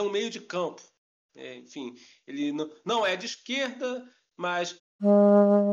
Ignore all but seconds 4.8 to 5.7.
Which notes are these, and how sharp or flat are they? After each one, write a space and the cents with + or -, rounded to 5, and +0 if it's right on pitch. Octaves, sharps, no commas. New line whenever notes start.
G#3 -35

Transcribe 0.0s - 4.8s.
um meio de campo. É, enfim, ele não é de esquerda, mas